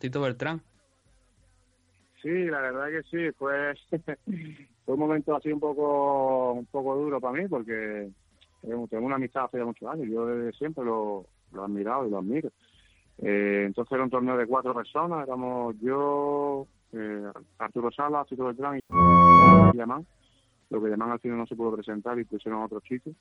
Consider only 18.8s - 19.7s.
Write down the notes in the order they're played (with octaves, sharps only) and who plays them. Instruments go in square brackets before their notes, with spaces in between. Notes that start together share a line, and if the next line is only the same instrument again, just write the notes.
[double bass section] F2 [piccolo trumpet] C#6
[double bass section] G#1 E3 F#3